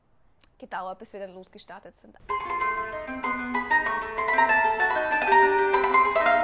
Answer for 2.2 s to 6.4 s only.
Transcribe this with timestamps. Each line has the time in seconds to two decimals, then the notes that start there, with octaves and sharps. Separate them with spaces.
2.29 G#4 C6
2.40 C#6
2.45 F4 C6
2.60 A3 C6
2.77 A3
2.92 D#4
3.07 C4
3.23 B3 C6
3.39 B3
3.54 G#4 B5
3.70 D#4 A#5
3.85 A3 C#6
4.01 A3
4.17 E4 C6
4.28 B5
4.33 C4 A#5
4.48 A#3 A5
4.64 A4
4.79 F#4 A5
4.90 B5
4.95 D#4
5.11 D4 A5
5.22 G#5
5.27 G4 A#5
5.43 D4
5.58 G4
5.73 C4 B5
5.84 B5
5.89 C4 C6
6.05 G#4
6.16 E5
6.20 D#4
6.26 F5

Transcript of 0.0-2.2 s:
gedauert, bis wir dann losgestartet sind.